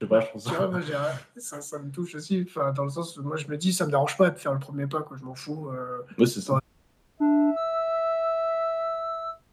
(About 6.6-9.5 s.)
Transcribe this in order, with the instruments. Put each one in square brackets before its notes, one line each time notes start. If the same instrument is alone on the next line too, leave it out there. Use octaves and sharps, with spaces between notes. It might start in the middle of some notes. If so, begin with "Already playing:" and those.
[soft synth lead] D4 [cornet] E5
[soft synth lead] E6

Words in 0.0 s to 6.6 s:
Je sais pas, je pense ça. ça, me touche aussi. Enfin, dans le sens où moi, je me dis, ça me dérange pas de faire le premier pas, quoi. Je m'en fous. Euh, c'est ça.